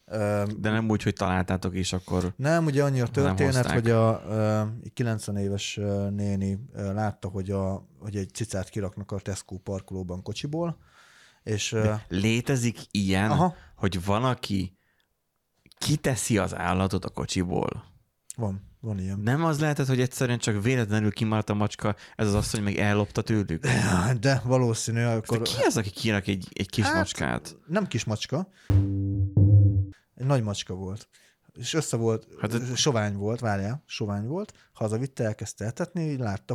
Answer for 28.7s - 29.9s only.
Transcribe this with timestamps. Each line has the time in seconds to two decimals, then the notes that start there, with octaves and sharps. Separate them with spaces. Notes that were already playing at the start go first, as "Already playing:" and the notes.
Already playing: G2
29.37 G2
29.48 G#2
29.59 G2